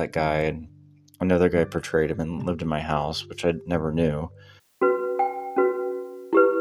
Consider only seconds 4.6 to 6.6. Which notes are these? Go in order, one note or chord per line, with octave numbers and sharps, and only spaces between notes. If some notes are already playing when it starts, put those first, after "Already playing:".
C#4 F#4 B4
G5
C#4 F#4 B4
E4 G4 B4